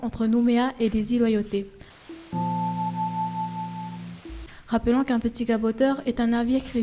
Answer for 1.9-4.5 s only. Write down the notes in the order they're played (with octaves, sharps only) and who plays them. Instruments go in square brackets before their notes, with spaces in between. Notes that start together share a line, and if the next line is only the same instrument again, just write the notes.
[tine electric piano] E4
[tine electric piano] A#2 F3 B3 [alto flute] A5
[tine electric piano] A1 E4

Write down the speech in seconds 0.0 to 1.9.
entre Nouméa et les îles Loyauté.